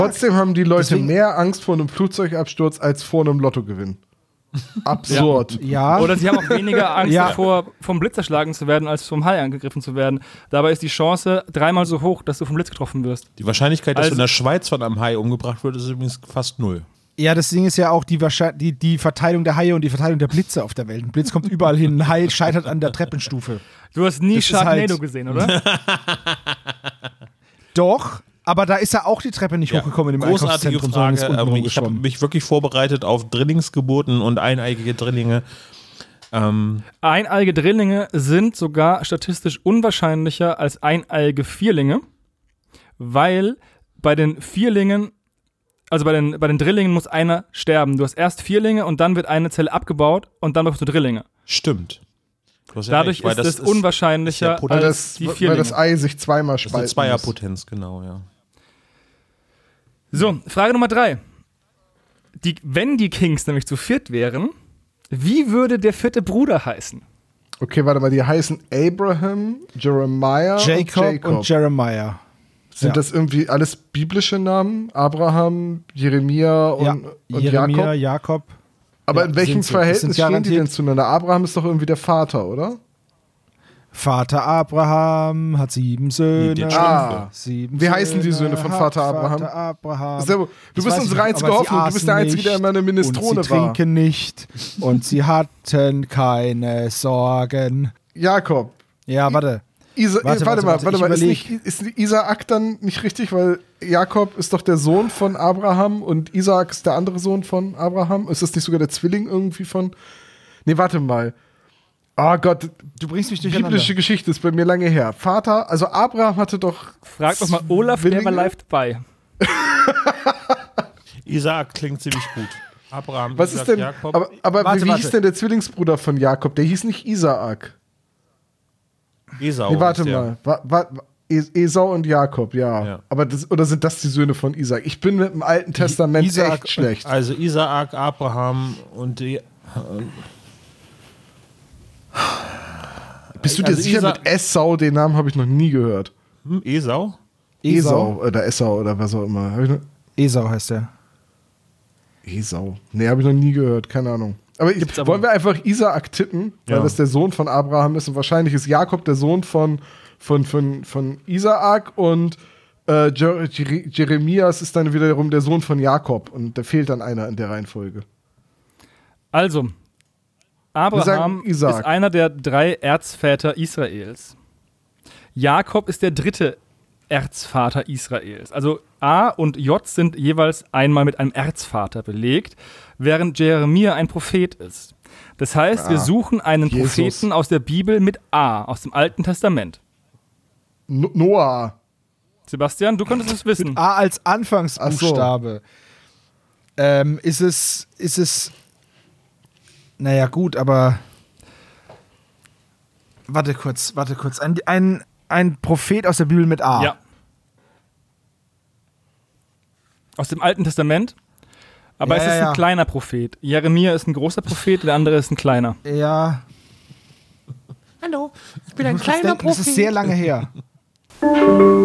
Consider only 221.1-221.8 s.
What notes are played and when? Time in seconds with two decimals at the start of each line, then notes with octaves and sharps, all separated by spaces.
221.22 D4 D#4
221.42 G4
221.47 G3
221.60 G4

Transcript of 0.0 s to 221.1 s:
trotzdem haben die Leute Deswegen- mehr Angst vor einem Flugzeugabsturz als vor einem Lottogewinn. Absurd. ja. Oder sie haben auch weniger Angst Ja. davor, vom Blitz erschlagen zu werden, als vom Hai angegriffen zu werden. Dabei ist die Chance dreimal so hoch, dass du vom Blitz getroffen wirst. Die Wahrscheinlichkeit, dass Also- in der Schweiz von einem Hai umgebracht wird, ist übrigens fast null. Ja, das Ding ist ja auch die, die, die Verteilung der Haie und die Verteilung der Blitze auf der Welt. Ein Blitz kommt überall hin, ein Hai scheitert an der Treppenstufe. Du hast nie Das Sharknado halt- gesehen, oder? Doch, aber da ist ja auch die Treppe nicht hochgekommen im Großartige Einkaufszentrum, Frage. aber Ich habe mich wirklich vorbereitet auf Drillingsgeburten und eineigige Drillinge. Ähm, Eineiige Drillinge sind sogar statistisch unwahrscheinlicher als eineiige Vierlinge, weil bei den Vierlingen, also bei den, bei den Drillingen muss einer sterben. Du hast erst Vierlinge und dann wird eine Zelle abgebaut und dann bekommst du Drillinge. stimmt. Ja Dadurch recht, weil ist das es unwahrscheinlicher ist Weil als das, die weil Vierlinge. das Ei sich zweimal Das ist eine spalten muss. Zweierpotenz, genau, ja. So, Frage Nummer drei. Die, wenn die Kings nämlich zu viert wären, wie würde der vierte Bruder heißen? Okay, warte mal, die heißen Abraham, Jeremiah Jacob und Jacob. und Jeremiah. Sind ja. das irgendwie alles biblische Namen? Abraham, Jeremia und, ja, und Jeremia, Jakob? Jakob. Aber ja, in welchem sie. Verhältnis stehen die denn zueinander? Abraham ist doch irgendwie der Vater, oder? Vater Abraham hat sieben Söhne. der Ah. sieben Wie heißen die Söhne von Vater Abraham? Vater Abraham. Du Das bist unsere einzige sie Hoffnung. Du bist der Einzige, der immer eine Minestrone und sie war. trinken nicht und sie hatten keine Sorgen. Jakob. Ja, warte. Isa Warte, warte, warte, mal, warte, mal. Ist, nicht, ist Isaak dann nicht richtig, weil Jakob ist doch der Sohn von Abraham und Isaak ist der andere Sohn von Abraham? Ist das nicht sogar der Zwilling irgendwie von. Nee, warte mal. Oh Gott, Du bringst mich durcheinander. biblische Geschichte ist bei mir lange her. Vater, also Abraham hatte doch. Frag doch mal Olaf, der war live dabei. Isaac klingt ziemlich gut. Abraham, Was Isaac, ist denn. Jakob. Aber, aber Warte, wie, wie warte. hieß denn der Zwillingsbruder von Jakob? Der hieß nicht Isaak. Esau. Nee, warte ist der. mal. Wa, wa, Es- Esau und Jakob, ja. Ja. Aber das, oder sind das die Söhne von Isaac? Ich bin mit dem Alten Testament Isaak- echt schlecht. Also Isaak, Abraham und die. Bist du dir also sicher Isa- mit Esau? Den Namen habe ich noch nie gehört. Hm, Esau? Esau oder Esau oder was auch immer. Esau heißt er. Esau. Nee, habe ich noch nie gehört. Keine Ahnung. Aber, ich, aber- wollen wir einfach Isaak tippen, weil Ja. das der Sohn von Abraham ist und wahrscheinlich ist Jakob der Sohn von, von, von, von Isaak und äh, Jer Jer Jeremias ist dann wiederum der Sohn von Jakob und da fehlt dann einer in der Reihenfolge. Also, Abraham ist einer der drei Erzväter Israels. Jakob ist der dritte Erzvater Israels. Also A und J sind jeweils einmal mit einem Erzvater belegt, während Jeremia ein Prophet ist. Das heißt, wir Ah, suchen einen Jesus. Propheten aus der Bibel mit A, aus dem Alten Testament. No Noah. Sebastian, du könntest es wissen. A als Anfangsbuchstabe. Ähm, ist es, ist es, naja gut, aber warte kurz, warte kurz. Ein, ein, ein Prophet aus der Bibel mit A. Ja. Aus dem Alten Testament. Aber Ja, es ist ja, ein ja. kleiner Prophet. Jeremia ist ein großer Prophet, der andere ist ein kleiner. Ja. Hallo, ich bin Ich muss kurz denken, das ist sehr lange her.